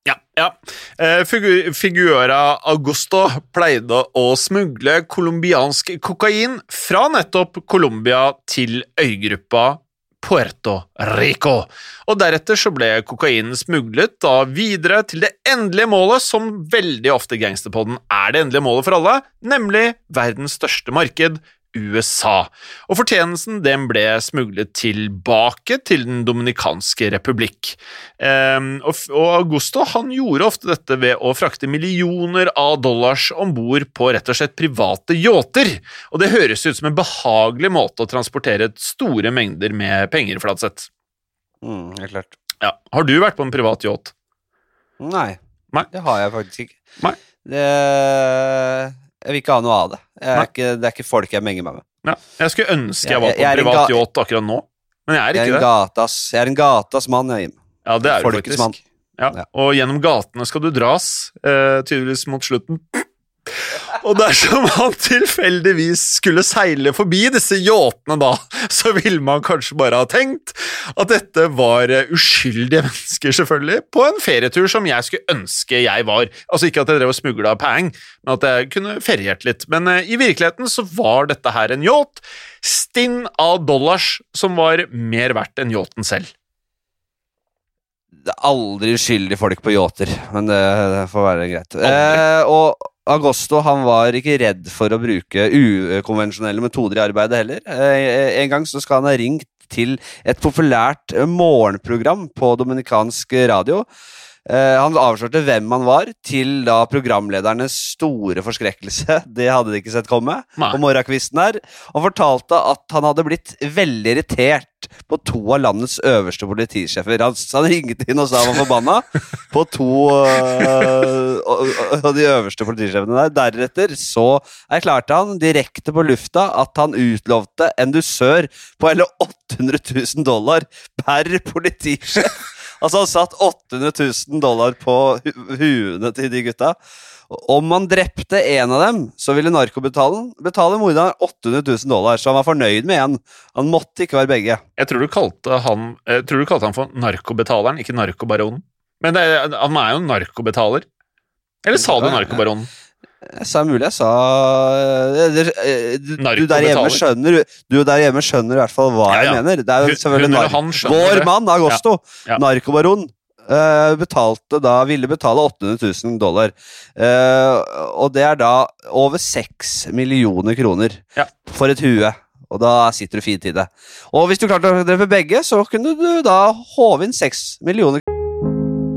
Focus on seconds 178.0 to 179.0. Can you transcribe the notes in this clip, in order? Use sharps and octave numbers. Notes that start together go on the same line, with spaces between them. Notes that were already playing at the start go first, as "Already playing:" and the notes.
D#2 G#4
D#3 G#3 C4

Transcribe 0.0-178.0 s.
Ja, ja. Eh, Figu Figuera Augusto pleide å smugle colombiansk kokain fra nettopp Colombia til øygruppa Puerto Rico. Og deretter så ble kokainen smuglet da videre til det endelige målet, som veldig ofte Gangsterpodden er det endelige målet for alle, nemlig verdens største marked, USA. Og fortjenesten den ble smuglet tilbake til Den dominikanske republikk. Ehm, og, og Augusto han gjorde ofte dette ved å frakte millioner av dollars om bord på rett og slett private yachter. Og det høres ut som en behagelig måte å transportere store mengder med penger, Flatseth. Mm, helt klart. Ja. Har du vært på en privat yacht? Nei, Nei. det har jeg faktisk ikke. Nei. Det, jeg vil ikke ha noe av det. Er ikke, det er ikke folk jeg menger meg med. Ja. Jeg skulle ønske jeg Jeg- var på en privat yacht akkurat nå, men jeg er Jeg er ikke det. gatas, jeg er en gatas mann, jeg, Jim. Ja, det er du faktisk. Ja. Ja. Og gjennom gatene skal du dras, eh, tydeligvis mot slutten. Og dersom han tilfeldigvis skulle seile forbi disse yachtene da, så ville man kanskje bare ha tenkt at dette var eh, uskyldige mennesker, selvfølgelig, på en ferietur som jeg skulle ønske jeg var. Altså ikke at jeg drev og smugla pang, men at jeg kunne feriert litt. Men eh, i virkeligheten så var dette her en yacht, stinn av dollars, som var mer verdt enn yachten selv. Det er aldri uskyldige folk på yachter, men det, det får være greit. Eh, og Agosto han var ikke redd for å bruke ukonvensjonelle metoder i arbeidet heller. Eh, en gang så skal han ha ringt til et populært eh, morgenprogram på dominikansk radio. Eh, han avslørte hvem han var, til da programledernes store forskrekkelse. Det hadde de ikke sett komme Nei. på morgenkvisten her. Og fortalte at han hadde blitt veldig irritert på to av landets øverste politisjefer. Han, han ringte inn og sa han var forbanna på to av og de øverste politisjefene der. Deretter så erklærte han direkte på lufta at han utlovte en dusør på hele 800 000 dollar per politisjef. Altså Han satt 800 000 dollar på hu huene til de gutta. Om han drepte en av dem, så ville narkobetalen betale, morderen 800 000 dollar. Så han var fornøyd med én. Han måtte ikke være begge. Jeg tror du kalte han, du kalte han for narkobetaleren, ikke narkobaronen. Men det, han er jo narkobetaler. Eller sa du narkobaronen? Jeg sa mulig jeg sa eh, eh, du, du der hjemme skjønner Du der hjemme skjønner i hvert fall hva Ja, ja. jeg mener. Det er jo selvfølgelig hun Vår mann, Agosto, Ja. narkobaron, betalte da ville betale 800 000 dollar. Eh, og det er da over 6 millioner kroner Ja. for et hue. Og da sitter du fint i det. Og hvis du klarte å drepe begge, så kunne du da håve inn 6 millioner